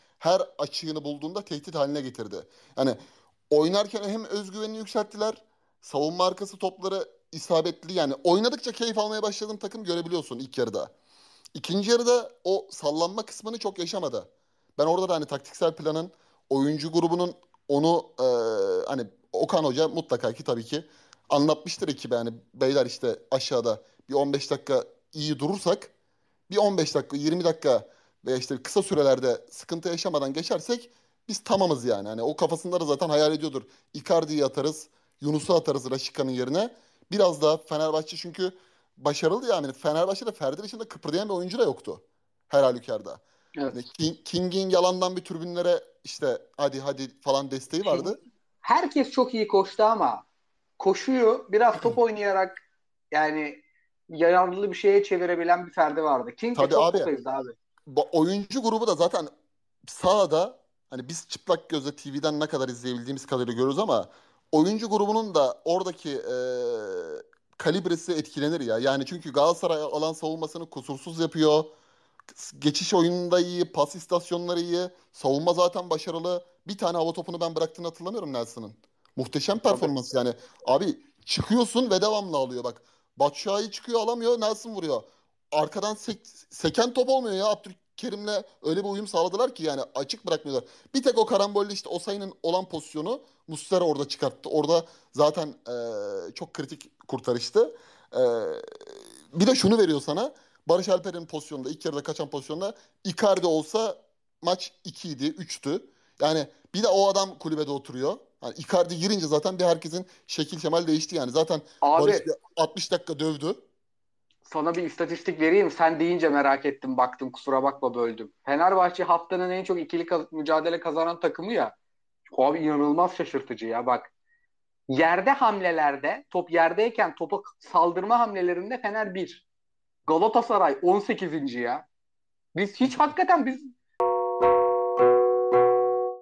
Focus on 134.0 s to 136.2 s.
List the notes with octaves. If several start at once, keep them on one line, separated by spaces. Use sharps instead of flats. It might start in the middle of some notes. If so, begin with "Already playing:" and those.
Already playing: F#4 B4 F5 A#5 C#6
F#4 B4 F5 A#5 C#6
F#4 B4 F#5 C#6
F#4 B4 F#5 C#6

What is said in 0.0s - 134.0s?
her açığını bulduğunda tehdit haline getirdi. Yani oynarken hem özgüvenini yükselttiler. Savunma arkası topları isabetli yani oynadıkça keyif almaya başladığım takım görebiliyorsun ilk yarıda. İkinci yarıda o sallanma kısmını çok yaşamadı. Ben orada da hani taktiksel planın oyuncu grubunun onu e, hani Okan Hoca mutlaka ki tabii ki anlatmıştır ekibe yani beyler işte aşağıda bir 15 dakika iyi durursak bir 15 dakika 20 dakika veya işte kısa sürelerde sıkıntı yaşamadan geçersek biz tamamız yani. Hani o kafasında da zaten hayal ediyordur. Icardi'yi atarız, Yunus'u atarız Raşika'nın yerine. Biraz daha Fenerbahçe çünkü başarılı yani. Fenerbahçe'de Ferdi dışında kıpırdayan bir oyuncu da yoktu. Her halükarda. Evet. Yani King, King'in yalandan bir tribünlere işte hadi hadi falan desteği vardı. Herkes çok iyi koştu ama koşuyu biraz top oynayarak yani yararlı bir şeye çevirebilen bir Ferdi vardı. King Tabii çok abi, abi. Oyuncu grubu da zaten sağda hani biz çıplak gözle TV'den ne kadar izleyebildiğimiz kadarıyla görürüz ama oyuncu grubunun da oradaki e, kalibresi etkilenir ya. Yani çünkü Galatasaray alan savunmasını kusursuz yapıyor. Geçiş oyununda iyi, pas istasyonları iyi. Savunma zaten başarılı. Bir tane hava topunu ben bıraktığını hatırlamıyorum Nelson'ın. Muhteşem performans yani. Abi çıkıyorsun ve devamlı alıyor bak. Batshuayi çıkıyor alamıyor Nelson vuruyor. Arkadan sek, seken top olmuyor ya. Abdülkerim'le öyle bir uyum sağladılar ki yani açık bırakmıyorlar. Bir tek o karambolle işte o sayının olan pozisyonu Muslera orada çıkarttı. Orada zaten e, çok kritik kurtarıştı. E, bir de şunu veriyor sana. Barış Alper'in pozisyonunda ilk yarıda kaçan pozisyonda Icardi olsa maç 2 idi 3'tü. Yani bir de o adam kulübede oturuyor. Yani Icardi girince zaten bir herkesin şekil şemal değişti yani. Zaten Abi, Barış 60 dakika dövdü. Sana bir istatistik vereyim. Sen deyince merak ettim baktım kusura bakma böldüm. Fenerbahçe haftanın en çok ikili kaz- mücadele kazanan takımı ya. Abi inanılmaz şaşırtıcı ya bak. Yerde hamlelerde top yerdeyken topa saldırma hamlelerinde Fener 1. Galatasaray 18. ya. Biz hiç hakikaten biz